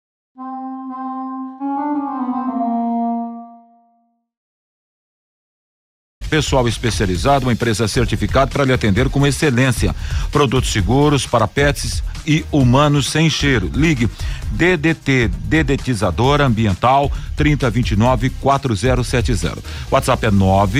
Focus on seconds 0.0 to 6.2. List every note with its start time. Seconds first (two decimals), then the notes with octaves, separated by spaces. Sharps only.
0.38 C4
0.90 C4
1.60 C#4
1.77 D4
1.95 C#4
2.08 C4
2.20 B3
2.33 C4
2.47 A#3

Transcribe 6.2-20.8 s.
Pessoal especializado, uma empresa certificada para lhe atender com excelência. Produtos seguros para pets e humanos sem cheiro. Ligue DDT, dedetizadora ambiental 3029 4070. WhatsApp é